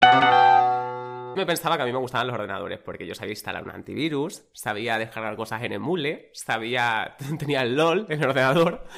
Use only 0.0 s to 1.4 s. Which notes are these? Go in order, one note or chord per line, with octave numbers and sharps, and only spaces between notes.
B2 F#5
C3
B2 F#5
G5